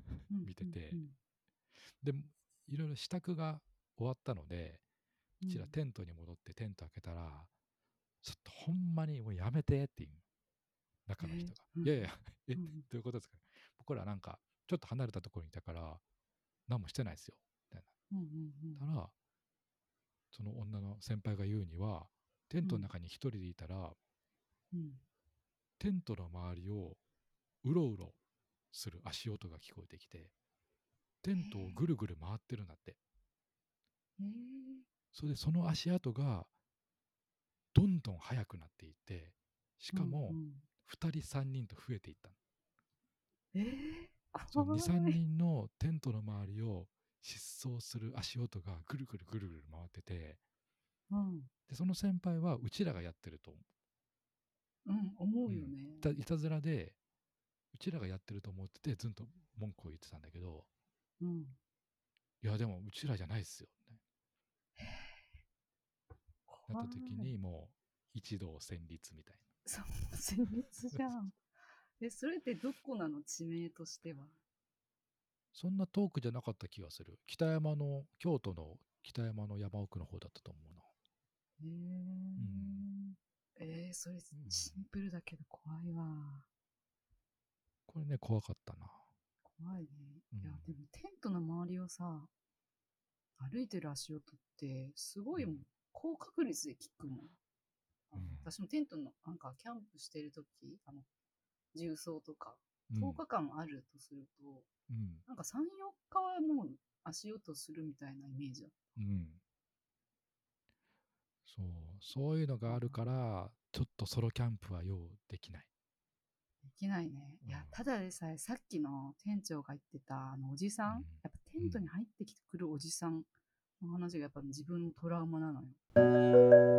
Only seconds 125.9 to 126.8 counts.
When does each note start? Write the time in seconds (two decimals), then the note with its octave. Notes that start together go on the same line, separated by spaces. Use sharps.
125.96 B2 D5
126.15 D5
126.33 B4
126.52 D5